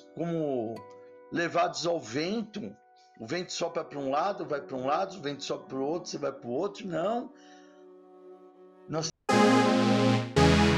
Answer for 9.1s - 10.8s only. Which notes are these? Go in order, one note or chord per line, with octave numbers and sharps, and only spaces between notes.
A#2 G#3 C4 G#4
E2 C#3 E3 G#3 G#4